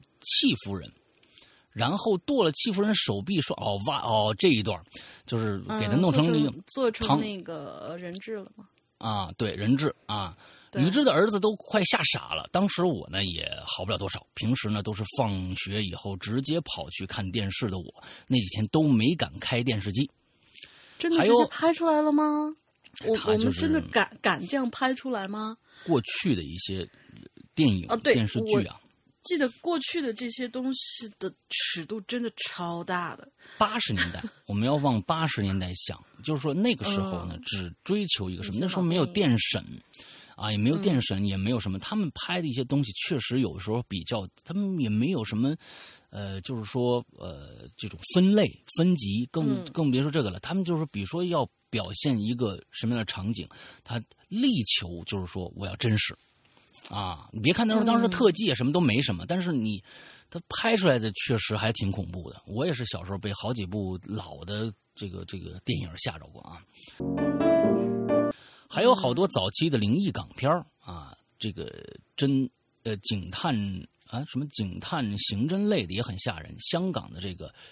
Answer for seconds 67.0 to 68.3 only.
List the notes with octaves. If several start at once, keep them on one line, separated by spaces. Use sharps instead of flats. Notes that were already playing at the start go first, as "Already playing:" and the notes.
Already playing: C#2 C#3 F#3 A#3
D4 D5
E4 E5
A#2 G3 A#3
D4 D5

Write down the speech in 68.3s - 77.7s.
还有好多早期的灵异港片啊，这个侦呃警探啊什么警探刑侦类的也很吓人。香港的这个